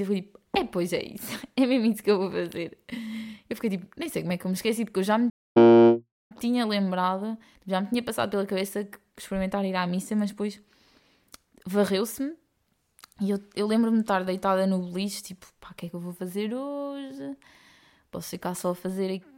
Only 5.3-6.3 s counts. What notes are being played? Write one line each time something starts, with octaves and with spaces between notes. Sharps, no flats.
A#2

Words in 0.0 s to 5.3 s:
Eu fui tipo, é, pois é isso, é mesmo isso que eu vou fazer. Eu fiquei tipo, nem sei como é que eu me esqueci, porque eu já me